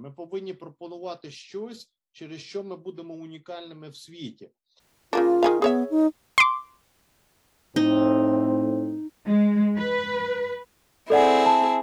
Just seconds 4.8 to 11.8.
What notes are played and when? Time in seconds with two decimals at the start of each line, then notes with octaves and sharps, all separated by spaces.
5.13 C#3 A#3 D4 F4
5.43 D#3 G#4 F5
5.62 B3 G#4 C#5 E5
5.90 D#4
6.38 C6 D6
7.76 A2 C4 D#4
9.25 G#3
9.77 B4
11.10 C4 E4 G#4 A4 D5 F#5
11.46 A5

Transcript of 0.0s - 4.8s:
Ми повинні пропонувати щось, через що ми будемо унікальними в світі.